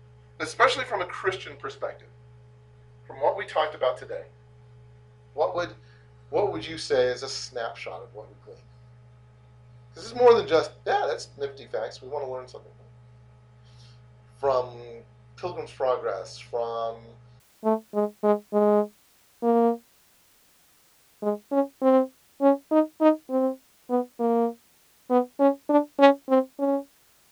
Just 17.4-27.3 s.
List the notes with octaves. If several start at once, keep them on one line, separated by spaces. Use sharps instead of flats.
A3
G#3
G#3
G#3
A#3
G#3
C#4
C4
C#4
D#4
D#4
C4
B3
A#3
B3
C#4
D4
C#4
C4
C#4